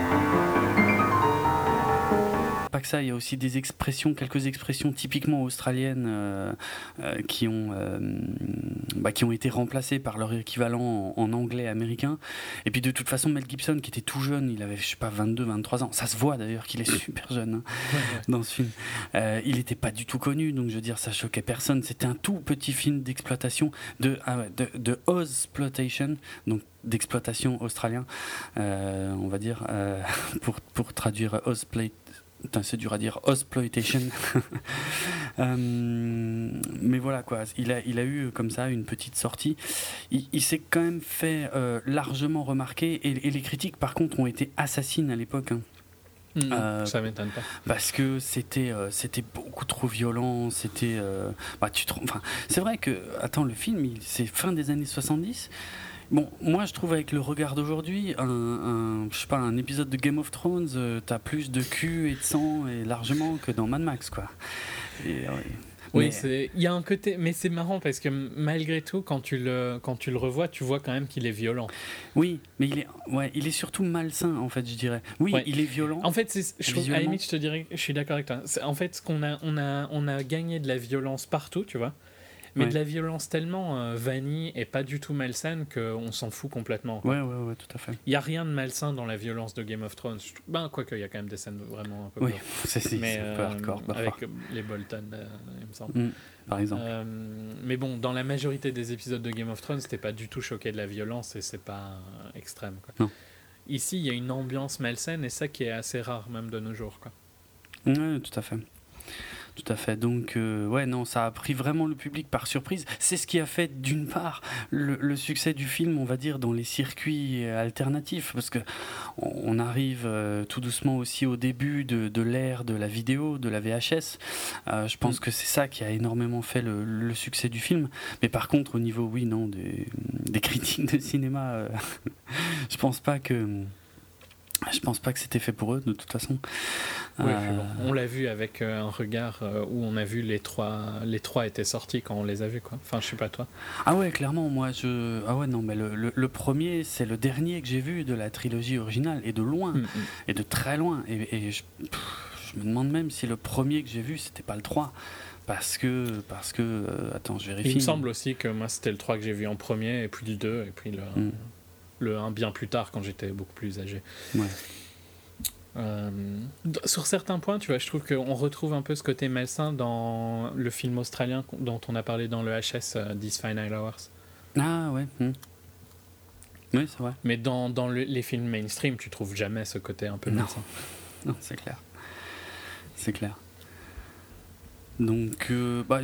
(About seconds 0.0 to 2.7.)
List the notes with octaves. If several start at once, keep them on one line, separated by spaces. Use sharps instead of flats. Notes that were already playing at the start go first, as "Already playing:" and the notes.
Already playing: G1 F2 D3 A#6
G1
F3
G#1
G#2 C7
D7
G#1 D#6
C6
D3 A#5
F1 A#5
D#2 A#5
F1
G#3
D#2